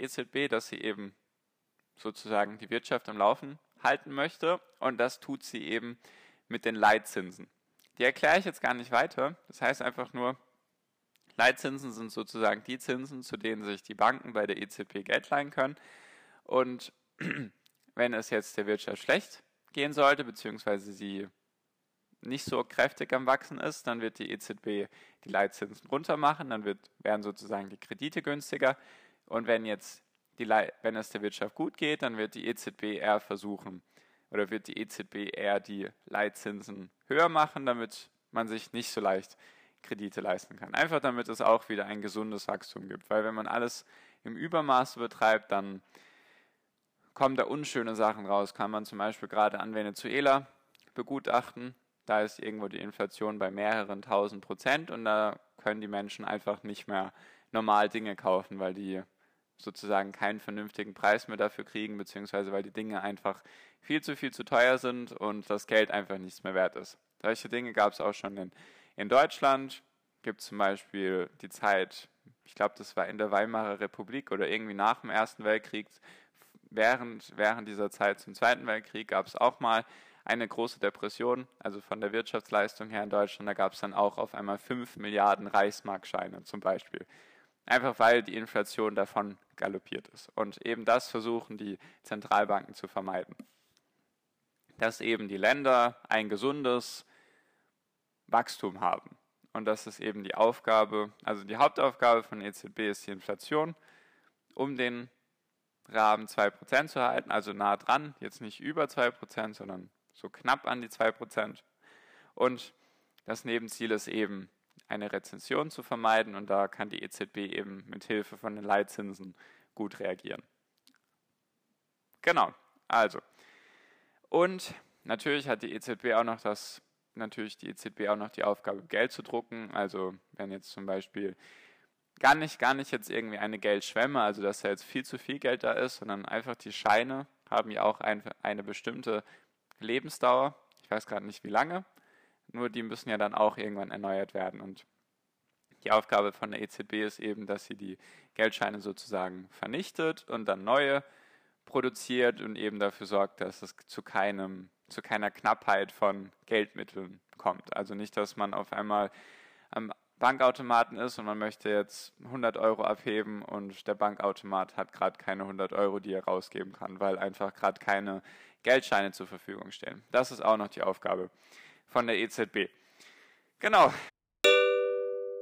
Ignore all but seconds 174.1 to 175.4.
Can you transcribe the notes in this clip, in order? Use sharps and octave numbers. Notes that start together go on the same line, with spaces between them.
G4 B4 D5 D7 F7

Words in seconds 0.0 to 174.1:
EZB, dass sie eben sozusagen die Wirtschaft am Laufen halten möchte. Und das tut sie eben mit den Leitzinsen. Die erkläre ich jetzt gar nicht weiter. Das heißt einfach nur, Leitzinsen sind sozusagen die Zinsen, zu denen sich die Banken bei der EZB Geld leihen können. Und wenn es jetzt der Wirtschaft schlecht gehen sollte, beziehungsweise sie nicht so kräftig am Wachsen ist, dann wird die EZB die Leitzinsen runter machen, dann wird, werden sozusagen die Kredite günstiger. Und wenn jetzt die, wenn es der Wirtschaft gut geht, dann wird die EZB eher versuchen oder wird die EZB eher die Leitzinsen höher machen, damit man sich nicht so leicht Kredite leisten kann. Einfach damit es auch wieder ein gesundes Wachstum gibt. Weil wenn man alles im Übermaß betreibt, dann kommen da unschöne Sachen raus. Kann man zum Beispiel gerade an Venezuela begutachten. Da ist irgendwo die Inflation bei mehreren tausend Prozent und da können die Menschen einfach nicht mehr normal Dinge kaufen, weil die sozusagen keinen vernünftigen Preis mehr dafür kriegen, beziehungsweise weil die Dinge einfach viel zu viel zu teuer sind und das Geld einfach nichts mehr wert ist. Solche Dinge gab es auch schon in, in Deutschland. Gibt zum Beispiel die Zeit, ich glaube, das war in der Weimarer Republik oder irgendwie nach dem Ersten Weltkrieg. Während, während dieser Zeit zum Zweiten Weltkrieg gab es auch mal eine große Depression, also von der Wirtschaftsleistung her in Deutschland. Da gab es dann auch auf einmal 5 Milliarden Reichsmarkscheine zum Beispiel. Einfach weil die Inflation davon galoppiert ist. Und eben das versuchen die Zentralbanken zu vermeiden. Dass eben die Länder ein gesundes Wachstum haben. Und das ist eben die Aufgabe, also die Hauptaufgabe von EZB ist die Inflation, um den Rahmen 2% zu halten, also nah dran, jetzt nicht über 2%, sondern so knapp an die 2%. Und das Nebenziel ist eben, eine Rezension zu vermeiden und da kann die EZB eben mit Hilfe von den Leitzinsen gut reagieren. Genau, also. Und natürlich hat die EZB auch noch das, natürlich die EZB auch noch die Aufgabe, Geld zu drucken. Also wenn jetzt zum Beispiel gar nicht, gar nicht jetzt irgendwie eine Geldschwemme, also dass da jetzt viel zu viel Geld da ist, sondern einfach die Scheine haben ja auch ein, eine bestimmte Lebensdauer. Ich weiß gerade nicht wie lange, nur die müssen ja dann auch irgendwann erneuert werden. Und die Aufgabe von der EZB ist eben, dass sie die Geldscheine sozusagen vernichtet und dann neue produziert und eben dafür sorgt, dass es zu keinem zu keiner Knappheit von Geldmitteln kommt. Also nicht, dass man auf einmal am Bankautomaten ist und man möchte jetzt 100 Euro abheben und der Bankautomat hat gerade keine 100 Euro, die er rausgeben kann, weil einfach gerade keine Geldscheine zur Verfügung stehen. Das ist auch noch die Aufgabe von der EZB. Genau,